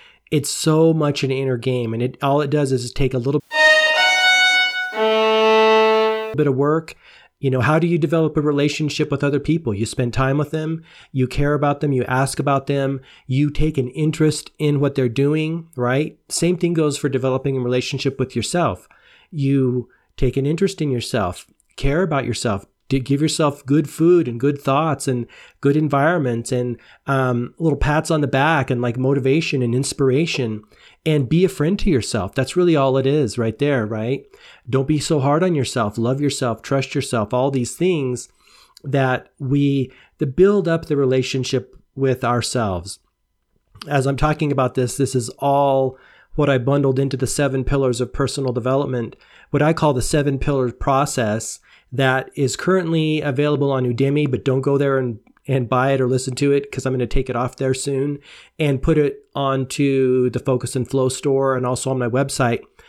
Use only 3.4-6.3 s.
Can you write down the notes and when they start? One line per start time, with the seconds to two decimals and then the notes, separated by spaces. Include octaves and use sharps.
3.52 D#5 A#5
3.95 F#5
4.94 A3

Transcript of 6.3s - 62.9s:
bit of work you know, how do you develop a relationship with other people? You spend time with them, you care about them, you ask about them, you take an interest in what they're doing, right? Same thing goes for developing a relationship with yourself. You take an interest in yourself, care about yourself, give yourself good food and good thoughts and good environment and um, little pats on the back and like motivation and inspiration and be a friend to yourself. That's really all it is right there, right? Don't be so hard on yourself. Love yourself, trust yourself, all these things that we to build up the relationship with ourselves. As I'm talking about this, this is all what I bundled into the seven pillars of personal development, what I call the seven pillars process that is currently available on Udemy, but don't go there and and buy it or listen to it because I'm going to take it off there soon and put it onto the Focus and Flow store and also on my website.